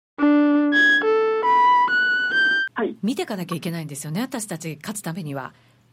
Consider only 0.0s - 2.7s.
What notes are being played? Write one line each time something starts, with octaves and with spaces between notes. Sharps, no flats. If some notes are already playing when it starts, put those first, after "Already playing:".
D4
G#6
A4
B5
F#6
G6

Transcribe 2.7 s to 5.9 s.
見ていかなきゃいけないんですよね、私たち勝つためには。